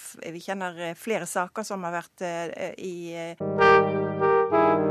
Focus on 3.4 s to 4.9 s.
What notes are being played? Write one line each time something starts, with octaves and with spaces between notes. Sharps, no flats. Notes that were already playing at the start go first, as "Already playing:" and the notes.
Already playing: G#2 D#3 G3
G4 A#4
G4 A#4
G2 D#3 G3 E4 G#4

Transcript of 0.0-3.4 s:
Vi kjenner flere saker som har vært i